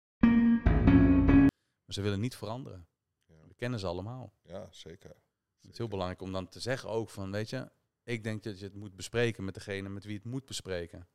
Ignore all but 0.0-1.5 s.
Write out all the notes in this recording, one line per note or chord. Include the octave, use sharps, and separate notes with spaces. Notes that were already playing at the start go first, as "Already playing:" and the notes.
A#3
G#1 D2
A#1 F2 A2 C#4
D1 C#4